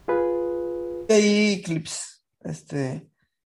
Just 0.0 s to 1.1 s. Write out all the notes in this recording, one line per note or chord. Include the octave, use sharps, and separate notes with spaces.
F4 G#4 B4